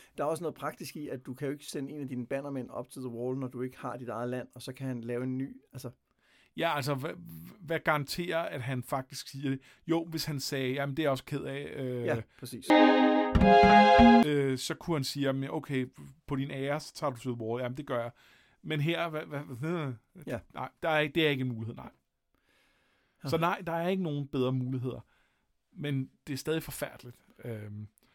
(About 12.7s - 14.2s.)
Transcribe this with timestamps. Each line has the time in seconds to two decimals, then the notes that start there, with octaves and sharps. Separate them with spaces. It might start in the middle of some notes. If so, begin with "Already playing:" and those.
Already playing: C4 D#4 G#4
13.35 G#3
13.41 G3 G#4 C5 F5 G#5
13.63 G3
13.69 G#3
13.98 A#3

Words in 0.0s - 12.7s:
der er også noget praktisk i, at du kan jo ikke sende en af dine bannermænd op til The Wall, når du ikke har dit eget land, og så kan han lave en ny. Altså, Ja, altså, hvad, hvad garanterer, at han faktisk siger det? Jo, hvis han sagde, jamen det er jeg også ked af, øh, ja, præcis.